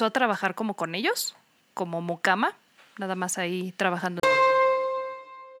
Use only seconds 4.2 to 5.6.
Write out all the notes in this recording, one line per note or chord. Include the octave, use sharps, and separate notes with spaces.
C5